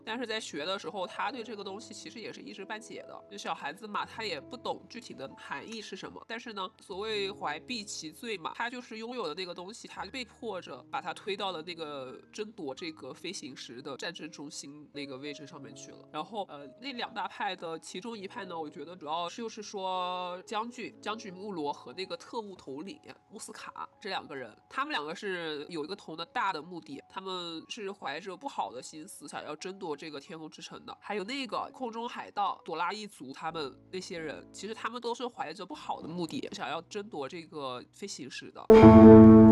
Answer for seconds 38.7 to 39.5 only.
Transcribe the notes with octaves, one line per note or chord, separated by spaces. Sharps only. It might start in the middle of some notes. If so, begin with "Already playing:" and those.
Already playing: A3
A2
A3